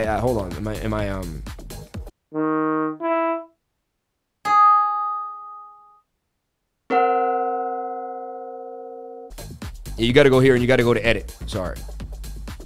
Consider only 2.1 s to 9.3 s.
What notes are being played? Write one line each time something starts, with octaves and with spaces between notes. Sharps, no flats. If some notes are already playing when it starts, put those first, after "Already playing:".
D#3
E4
G#4
C4 A#4 C5 F#5